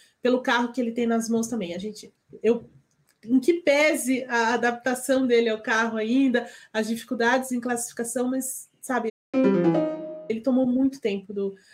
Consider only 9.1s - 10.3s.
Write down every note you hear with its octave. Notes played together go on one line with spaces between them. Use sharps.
C4
G3
F3
E3
D#4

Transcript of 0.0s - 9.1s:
pelo carro que ele tem nas mãos também. A gente, eu, em que pese a adaptação dele ao carro ainda, as dificuldades em classificação, mas sabe,